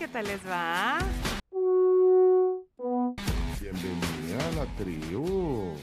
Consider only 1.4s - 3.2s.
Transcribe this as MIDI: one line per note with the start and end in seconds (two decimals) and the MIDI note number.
1.54 2.57 66
2.80 3.07 59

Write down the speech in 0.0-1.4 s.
¿Qué tal les va?